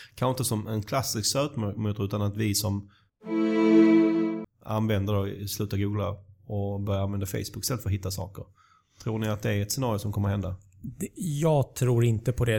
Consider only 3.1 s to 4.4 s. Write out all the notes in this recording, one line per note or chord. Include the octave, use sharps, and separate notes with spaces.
F3 A3 E4